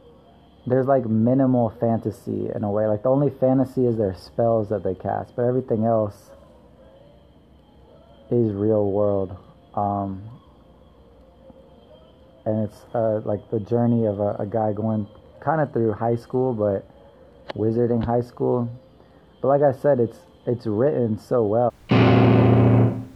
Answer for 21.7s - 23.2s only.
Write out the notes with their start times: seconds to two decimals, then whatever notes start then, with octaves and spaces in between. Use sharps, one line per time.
21.91 A#2 G3 C4 F#4